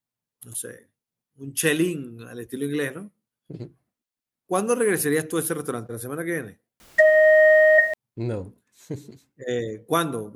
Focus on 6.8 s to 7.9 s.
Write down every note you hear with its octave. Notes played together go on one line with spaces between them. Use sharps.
D#5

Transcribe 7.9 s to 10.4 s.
No. Eh, ¿Cuándo?